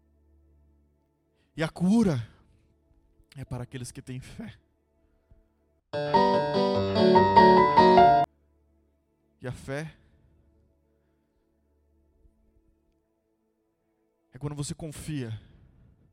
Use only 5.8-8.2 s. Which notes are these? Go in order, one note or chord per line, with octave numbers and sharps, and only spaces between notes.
D3
G3 B3 A#5
D3
G3 B3
G2
D3 F#3 A3
G2 A#5
D3 F#3 A3 A#5
D3 B5
F#3 A#3 D#4 A#5
D3 F5